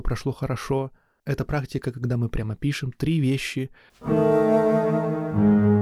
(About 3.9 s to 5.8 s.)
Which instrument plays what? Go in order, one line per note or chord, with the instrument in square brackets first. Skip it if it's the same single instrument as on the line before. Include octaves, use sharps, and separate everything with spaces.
[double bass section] D#3 [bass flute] A3
[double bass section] G#2 G#3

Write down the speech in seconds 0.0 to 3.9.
прошло хорошо. Это практика, когда мы прямо пишем три вещи,